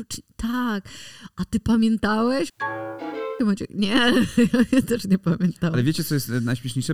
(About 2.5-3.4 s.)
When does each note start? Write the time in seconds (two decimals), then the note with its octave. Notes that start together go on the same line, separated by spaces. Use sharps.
2.60 C#2 A2 A5 C#6 G#6
2.99 E3 A#3 C#4 D#4
3.13 A4 C5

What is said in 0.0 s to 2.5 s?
rocznicę, tak, a ty pamiętałeś?